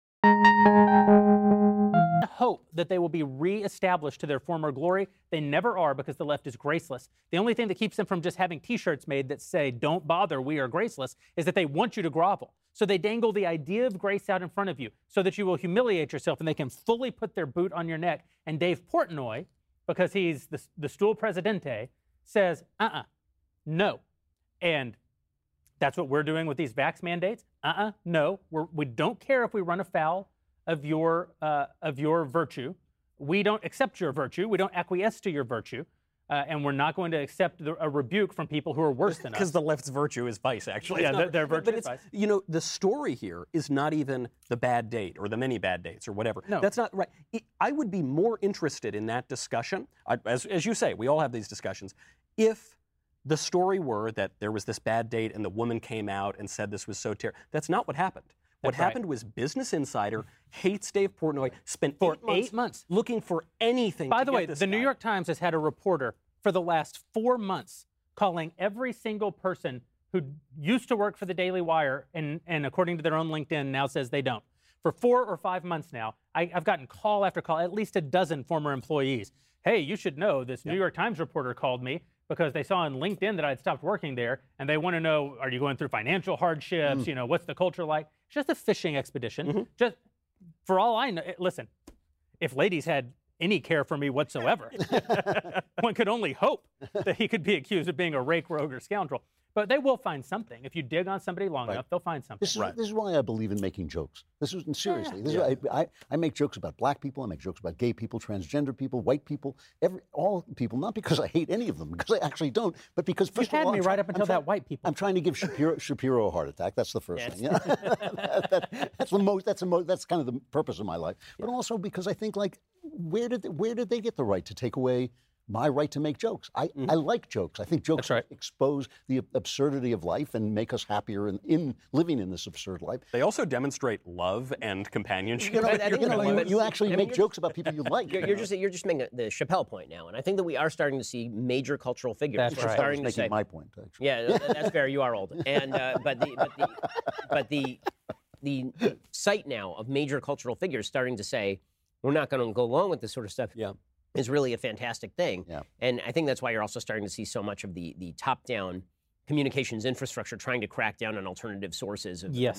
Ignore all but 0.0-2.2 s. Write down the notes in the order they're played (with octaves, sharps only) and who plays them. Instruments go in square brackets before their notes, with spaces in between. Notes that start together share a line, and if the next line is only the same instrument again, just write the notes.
[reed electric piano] G#3 A#5
A#5
G#3 G#5
G5
G#3
G#3
E3 F5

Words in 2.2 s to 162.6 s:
hope that they will be reestablished to their former glory. They never are because the left is graceless. The only thing that keeps them from just having t shirts made that say, Don't bother, we are graceless, is that they want you to grovel. So they dangle the idea of grace out in front of you so that you will humiliate yourself and they can fully put their boot on your neck. And Dave Portnoy, because he's the, the stool presidente, says, uh uh no. And that's what we're doing with these vax mandates. Uh-uh, no. We're, we don't care if we run afoul of your uh, of your virtue. We don't accept your virtue. We don't acquiesce to your virtue, uh, and we're not going to accept the, a rebuke from people who are worse than us. Because the left's virtue is vice, actually. Yeah, It's their- not- their but- virtue but is it's- vice. You know, the story here is not even the bad date or the many bad dates or whatever. No. That's not right. I- I would be more interested in that discussion, I- as, as you say, we all have these discussions, if the story were that there was this bad date and the woman came out and said this was so terrible. That's not what happened. What right. happened was Business Insider hates Dave Portnoy, spent for eight months. looking for anything. By to the way, the New. York Times has had a reporter for the last four months calling every single person who used to work for the Daily Wire and, and according to their own LinkedIn now says they don't. For four or five months now, I, I've gotten call after call, at least a dozen former employees. Hey, you should know this New York Times reporter called me because they saw on LinkedIn that I'd stopped working there and they want to know are you going through financial hardships? Mm. You know, what's the culture like? Just a fishing expedition. Mm-hmm. Just for all I know, listen, if ladies had any care for me whatsoever, one could only hope that he could be accused of being a rake, rogue, or scoundrel. But they will find something. If you dig on somebody long enough, they'll find something. This is, this is why I believe in making jokes. This isn't seriously. This is why I, I, I make jokes about black people. I make jokes about gay people, transgender people, white people, every all people. Not because I hate any of them, because I actually don't, but because first had of all, me I'm right try- up until try- that white people. I'm trying to give Shapiro, Shapiro a heart attack. That's the first thing. Yeah. That- that- that's the most. That's the most. That's kind of the purpose of my life. But also because I think like, where did where did they get the right to take away? My right to make jokes. I, I like jokes. I think jokes Mm-hmm. Right. expose the absurdity of life and make us happier in, in living in this absurd life. They also demonstrate love and companionship. You know, But I you, know, you, you actually I mean, make jokes about people you like. You're, you you're know. just you're just making the Chappelle point now, and I think that we are starting to see major cultural figures That's who are right. I was starting to making say, my point. Actually. Yeah, that's fair. You are old, and uh, but the but the but the the sight now of major cultural figures starting to say we're not going to go along with this sort of stuff. Yeah. Is really a fantastic thing. Yeah. and I think that's why you're also starting to see so much of the the top down communications infrastructure trying to crack down on alternative sources of Yes.